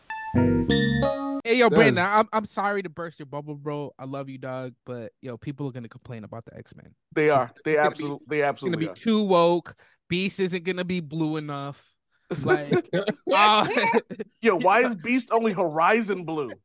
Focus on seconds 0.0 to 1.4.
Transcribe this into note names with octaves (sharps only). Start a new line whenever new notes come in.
A5
G1 B2 E3 A#4
C#2 A#3 A6 A#6
C#4 D#5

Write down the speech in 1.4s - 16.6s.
Hey yo, That Brandon, is- I'm I'm sorry to burst your bubble, bro. I love you, dog, but yo, people are gonna complain about the X Men. They are. They It's gonna be- absolutely. They It's gonna be are. too woke. Beast isn't gonna be blue enough. Like, uh, Yo, why is Beast only Horizon blue?